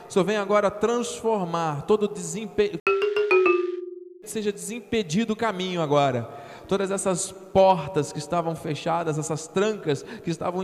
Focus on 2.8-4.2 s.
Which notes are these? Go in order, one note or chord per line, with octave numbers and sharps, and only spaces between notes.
G4
G#4
G#4
F#4
F4